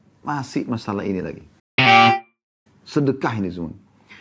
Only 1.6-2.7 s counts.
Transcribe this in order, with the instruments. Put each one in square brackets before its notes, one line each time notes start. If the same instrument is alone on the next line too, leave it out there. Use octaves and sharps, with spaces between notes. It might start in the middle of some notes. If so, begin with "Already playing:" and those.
[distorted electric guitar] C3
[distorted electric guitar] A#2 [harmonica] G4